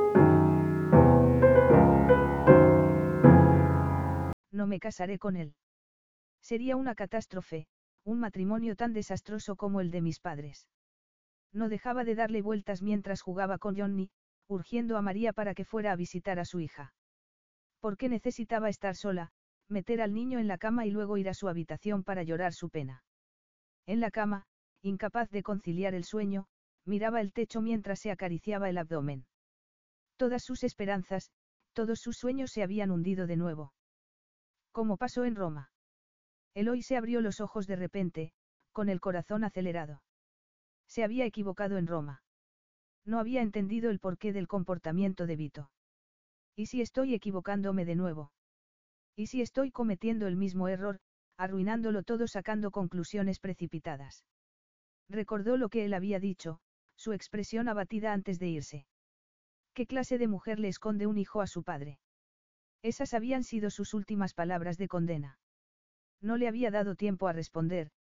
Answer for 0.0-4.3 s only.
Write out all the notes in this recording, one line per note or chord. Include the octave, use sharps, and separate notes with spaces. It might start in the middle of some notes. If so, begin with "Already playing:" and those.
Already playing: G#4
F#2 D#3
E2 C3 E3
C5
B4
C#2 C#3 F3 A#4
B4
F#2 D#3 C5
F2 C#3 E3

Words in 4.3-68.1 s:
no me casaré con él. Sería una catástrofe, un matrimonio tan desastroso como el de mis padres. No dejaba de darle vueltas mientras jugaba con Johnny, urgiendo a María para que fuera a visitar a su hija. Porque necesitaba estar sola, meter al niño en la cama y luego ir a su habitación para llorar su pena. En la cama, incapaz de conciliar el sueño, miraba el techo mientras se acariciaba el abdomen. Todas sus esperanzas, todos sus sueños se habían hundido de nuevo. Como pasó en Roma. Eloy se abrió los ojos de repente, con el corazón acelerado. Se había equivocado en Roma. No había entendido el porqué del comportamiento de Vito. ¿Y si estoy equivocándome de nuevo? ¿Y si estoy cometiendo el mismo error, arruinándolo todo sacando conclusiones precipitadas. Recordó lo que él había dicho, su expresión abatida antes de irse. ¿Qué clase de mujer le esconde un hijo a su padre? Esas habían sido sus últimas palabras de condena. No le había dado tiempo a responder,